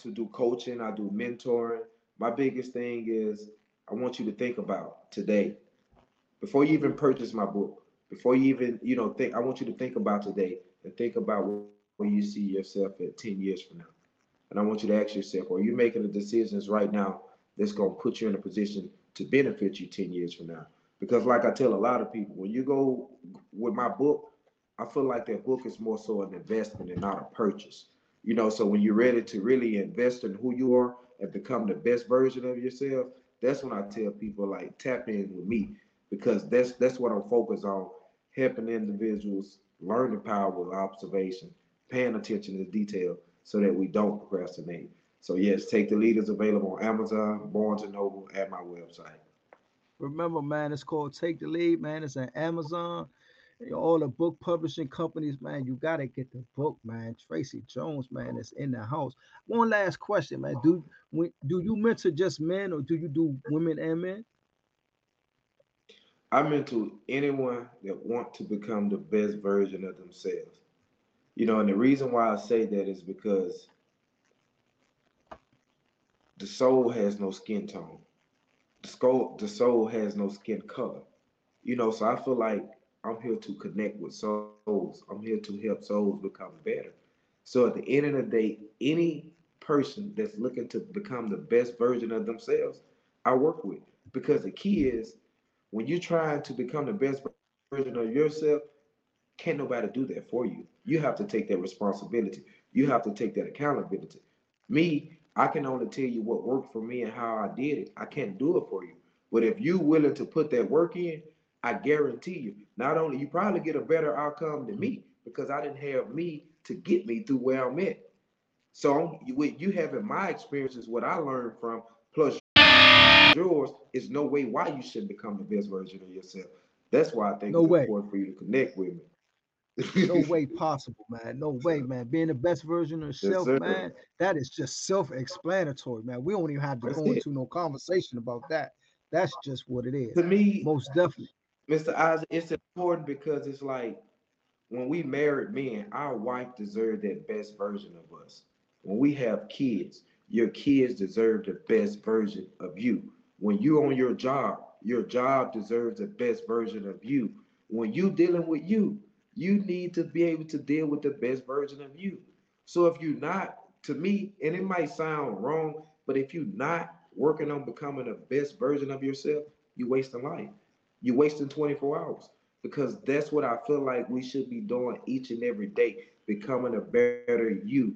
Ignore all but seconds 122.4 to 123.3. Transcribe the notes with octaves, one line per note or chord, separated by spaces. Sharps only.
D4 D#5